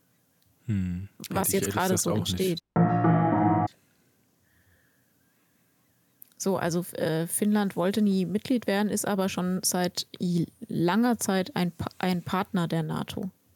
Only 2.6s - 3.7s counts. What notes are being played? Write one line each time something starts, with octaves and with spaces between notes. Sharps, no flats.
A#1
E3
G#2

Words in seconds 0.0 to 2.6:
Hm. Was jetzt gerade so entsteht.